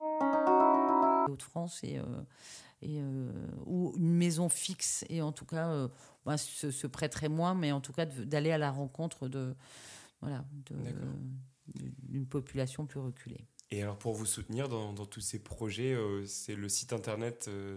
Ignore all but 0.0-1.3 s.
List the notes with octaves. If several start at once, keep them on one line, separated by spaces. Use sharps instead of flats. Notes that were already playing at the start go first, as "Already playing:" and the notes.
Already playing: D#4
C#4
D#4
F#4
E4
D#4
E4
E4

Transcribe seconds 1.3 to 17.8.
Hauts-de-France et, et où une maison fixe et en tout cas bah, se, se, prêterait moins, mais en tout cas d'aller à la rencontre de voilà d'une population plus reculée. Et alors pour vous soutenir dans, tous ces projets, euh, c'est le site internet, euh,